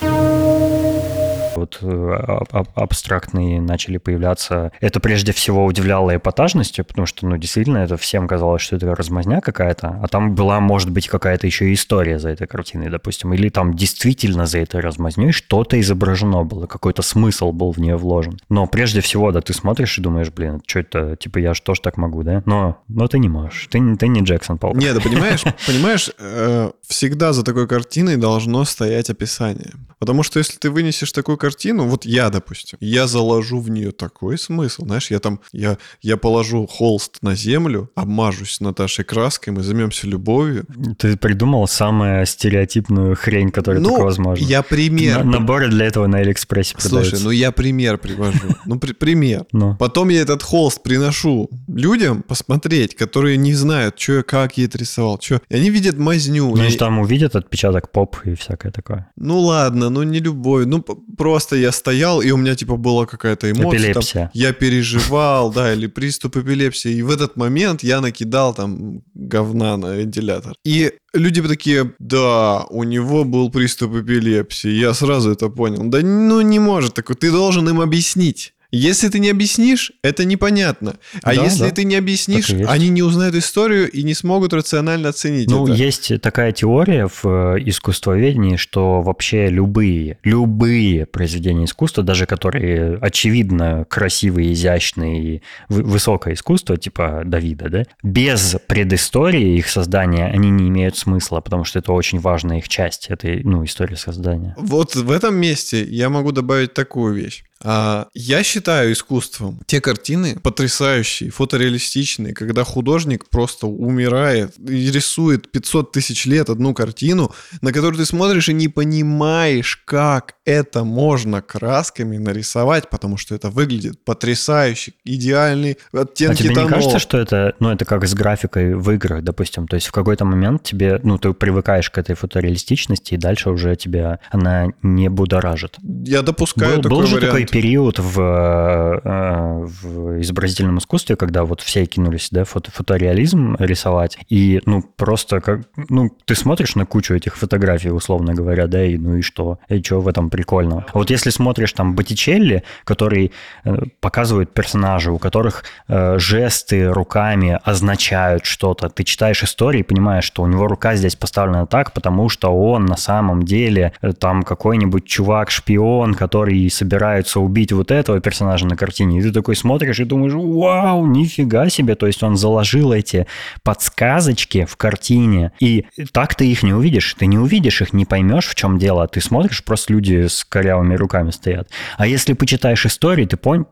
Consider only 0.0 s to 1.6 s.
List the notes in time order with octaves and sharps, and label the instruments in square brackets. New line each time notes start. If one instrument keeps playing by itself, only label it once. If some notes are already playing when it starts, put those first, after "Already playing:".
[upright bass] F1 B1 [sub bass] F#2 [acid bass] D#4 [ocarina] D#5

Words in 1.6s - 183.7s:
вот э, абстрактные начали появляться, это прежде всего удивляло эпатажностью, потому что, ну, действительно, это всем казалось, что это размазня какая-то, а там была, может быть, какая-то еще история за этой картиной, допустим, или там действительно за этой размазней что-то изображено было, какой-то смысл был в нее вложен. Но прежде всего, да, ты смотришь и думаешь, блин, что это, типа, я же тоже так могу, да? Но, но ты не можешь, ты, ты не Джексон Пол. Нет, да понимаешь, понимаешь, э, всегда за такой картиной должно стоять описание. Потому что если ты вынесешь такую картину, вот я, допустим, я заложу в нее такой смысл, знаешь, я там, я, я положу холст на землю, обмажусь Наташей краской, мы займемся любовью. Ты придумал самую стереотипную хрень, которая ну, только возможна. я пример. На, наборы для этого на Алиэкспрессе продаются. Слушай, ну я пример привожу. Ну, при, пример. Ну. Потом я этот холст приношу людям посмотреть, которые не знают, что я как я это рисовал, что. И они видят мазню. Ну, и... там увидят отпечаток поп и всякое такое. Ну ладно, ну не любой. Ну просто я стоял, и у меня типа была какая-то эмоция. Эпилепсия. Там, я переживал, да, или приступ эпилепсии. И в этот момент я накидал там говна на вентилятор. И люди такие, да, у него был приступ эпилепсии. Я сразу это понял. Да ну не может такой. Ты должен им объяснить. Если ты не объяснишь, это непонятно. А да, если да. ты не объяснишь, они не узнают историю и не смогут рационально оценить ну, это. есть такая теория в э, искусствоведении, что вообще любые, любые произведения искусства, даже которые очевидно красивые, изящные и высокое искусство, типа Давида, да, без предыстории их создания они не имеют смысла, потому что это очень важная их часть, этой, ну, истории создания. Вот в этом месте я могу добавить такую вещь. А я считаю искусством те картины потрясающие, фотореалистичные, когда художник просто умирает и рисует 500 тысяч лет одну картину, на которую ты смотришь и не понимаешь, как это можно красками нарисовать, потому что это выглядит потрясающе, идеальный оттенки А тебе тонов. не кажется, что это, ну, это как с графикой в играх, допустим? То есть в какой-то момент тебе, ну, ты привыкаешь к этой фотореалистичности, и дальше уже тебя она не будоражит. Я допускаю был, такой был же вариант. такой период в, э, в изобразительном искусстве, когда вот все кинулись, да, фото, фотореализм рисовать, и, ну, просто как, ну, ты смотришь на кучу этих фотографий, условно говоря, да, и ну и что? И что в этом прикольного? А вот если смотришь там Боттичелли, который э, показывает персонажей, у которых э, жесты руками означают что-то, ты читаешь истории и понимаешь, что у него рука здесь поставлена так, потому что он на самом деле э, там какой-нибудь чувак-шпион, который собирается убить вот этого персонажа на картине, и ты такой смотришь и думаешь, вау, нифига себе, то есть он заложил эти подсказочки в картине, и так ты их не увидишь, ты не увидишь их, не поймешь, в чем дело, ты смотришь, просто люди с корявыми руками стоят. А если почитаешь истории, ты, пон...